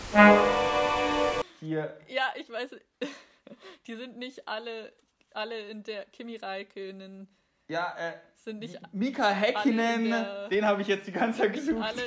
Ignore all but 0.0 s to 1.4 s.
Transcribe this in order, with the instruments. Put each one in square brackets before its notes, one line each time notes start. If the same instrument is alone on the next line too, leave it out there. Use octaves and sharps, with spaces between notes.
[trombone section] G#3 [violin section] A#3 D4 F#4 B4 D5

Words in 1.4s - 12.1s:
Hier. Ja, ich weiß. Die sind nicht alle, alle in der Kimi Räikkönen, Ja, äh. sind nicht Mika Häkkinen, der- den habe ich jetzt die ganze Zeit gesucht. alle